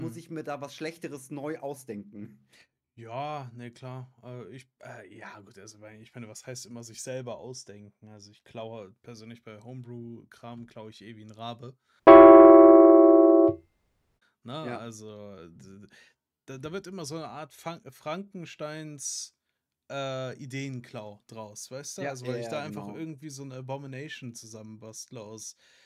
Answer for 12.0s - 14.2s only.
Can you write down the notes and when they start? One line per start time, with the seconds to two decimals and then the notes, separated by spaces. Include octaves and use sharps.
12.07 E4 F4 G4 C#5 E5 C#6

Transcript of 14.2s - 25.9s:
Ne? Ja. Also da, da, wird immer so eine Art Frankensteins äh, Ideenklau draus, weißt du? Ja, also weil ja, ich da einfach genau. irgendwie so eine Abomination zusammenbastle aus,